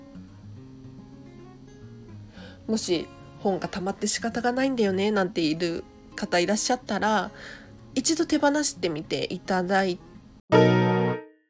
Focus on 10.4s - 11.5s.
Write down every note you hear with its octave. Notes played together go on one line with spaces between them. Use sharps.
B2 F#3 D#4 A4 A#4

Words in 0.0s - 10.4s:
もし本が溜まって仕方がないんだよねなんている方いらっしゃったら一度手放してみていただい